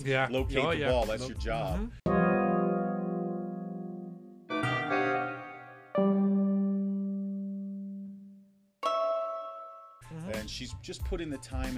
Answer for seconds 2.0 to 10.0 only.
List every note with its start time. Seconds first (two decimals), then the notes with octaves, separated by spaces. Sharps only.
2.06 F3 G3 B3 F4 C#5 D#5
4.50 B2 A3 D#4 B4 D6
4.63 B2 D#3 B3 D4 G4 F6
4.90 G4 C5 C#5 D#5 F5 F#5
5.95 G3 D5
8.83 C#5 E5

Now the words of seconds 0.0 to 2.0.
Yeah. Locate Oh, the yeah. ball. That's your job.